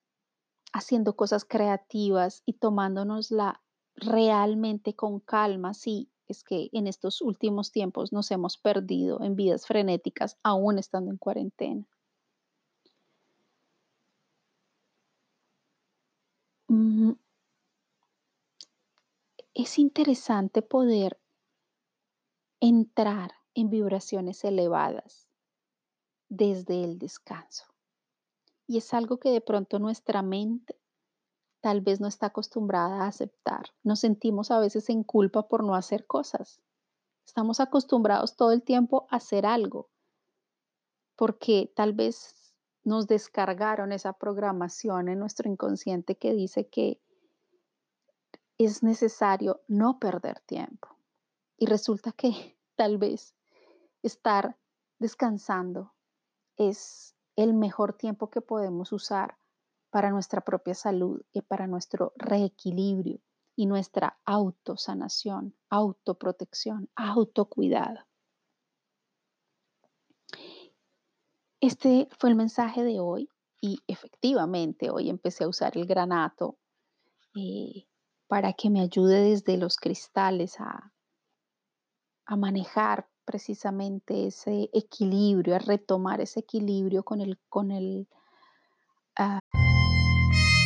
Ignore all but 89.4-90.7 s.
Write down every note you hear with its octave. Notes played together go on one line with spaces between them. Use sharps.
E1 C6
D#5 C6